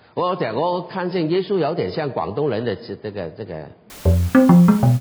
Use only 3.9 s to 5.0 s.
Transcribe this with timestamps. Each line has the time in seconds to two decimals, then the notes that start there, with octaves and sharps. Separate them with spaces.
4.05 F2
4.35 C4
4.49 F3
4.68 G#3
4.83 B2